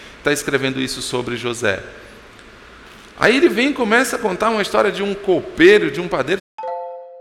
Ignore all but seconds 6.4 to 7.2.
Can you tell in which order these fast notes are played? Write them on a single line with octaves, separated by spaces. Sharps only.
A5 C5 F5